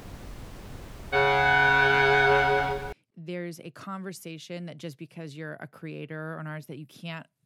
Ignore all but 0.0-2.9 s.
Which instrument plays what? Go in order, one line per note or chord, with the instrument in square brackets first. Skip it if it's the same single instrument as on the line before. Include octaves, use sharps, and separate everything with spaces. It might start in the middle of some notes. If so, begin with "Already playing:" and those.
[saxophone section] C#3 F#5